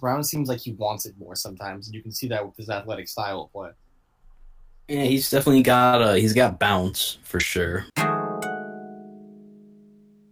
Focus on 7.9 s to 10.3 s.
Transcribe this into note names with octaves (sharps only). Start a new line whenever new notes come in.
D#3 F3 G#3 A3 F#4 G#4
F#5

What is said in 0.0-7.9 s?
Brown seems like he wants it more sometimes, and you can see that with his athletic style of play. Yeah, he's definitely got uh he's got bounce for sure.